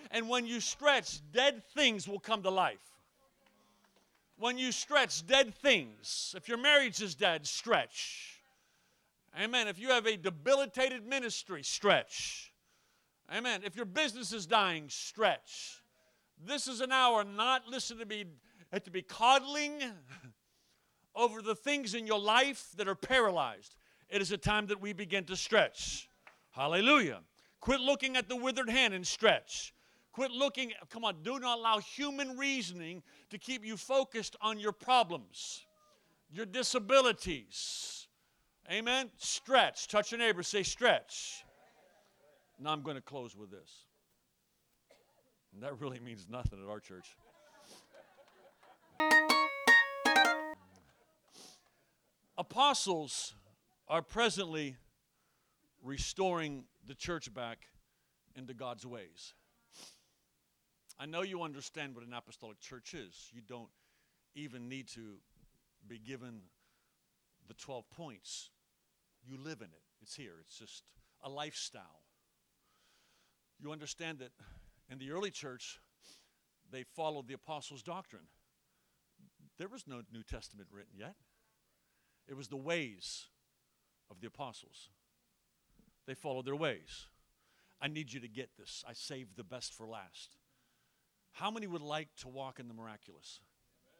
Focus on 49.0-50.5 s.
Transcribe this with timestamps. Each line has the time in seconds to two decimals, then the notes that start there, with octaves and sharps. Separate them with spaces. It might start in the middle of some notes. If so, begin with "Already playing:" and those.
Already playing: D#4
49.11 A#5
49.29 C#5 C#6
49.67 C#5 A#5
50.05 D#4 G#5
50.16 G5
50.25 F5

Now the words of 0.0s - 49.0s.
And when you stretch, dead things will come to life. When you stretch, dead things. If your marriage is dead, stretch. Amen. If you have a debilitated ministry, stretch. Amen. If your business is dying, stretch. This is an hour not listen to be eh, to be coddling over the things in your life that are paralyzed. It is a time that we begin to stretch. Hallelujah. Quit looking at the withered hand and stretch. Quit looking, come on, do not allow human reasoning to keep you focused on your problems, your disabilities. Amen. Stretch. Touch your neighbor, say stretch. Now I'm going to close with this. And that really means nothing at our church.